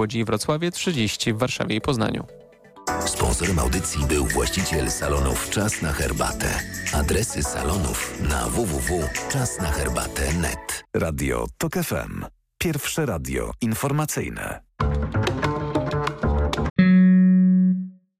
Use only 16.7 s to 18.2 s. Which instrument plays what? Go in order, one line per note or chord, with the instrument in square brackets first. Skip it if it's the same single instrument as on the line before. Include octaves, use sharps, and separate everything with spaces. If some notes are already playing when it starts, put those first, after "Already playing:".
[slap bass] F#3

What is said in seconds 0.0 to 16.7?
Łodzi i Wrocławie, 30 w Warszawie i Poznaniu. Sponsorem audycji był właściciel salonów Czas na herbatę. Adresy salonów na www.czasnaherbatę.net. Radio TOK FM. Pierwsze radio informacyjne.